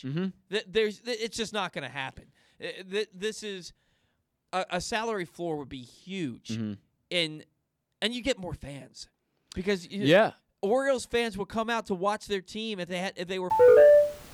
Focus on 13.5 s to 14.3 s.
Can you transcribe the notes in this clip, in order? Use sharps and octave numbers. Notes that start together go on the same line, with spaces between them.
A5
B4
A4
D5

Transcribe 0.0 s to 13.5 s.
Mm-hmm. Th- There's, it's just not going to happen. This is a, salary floor would be huge, Mhm. and and you get more fans because you- Yeah. Orioles fans would come out to watch their team if they had if they were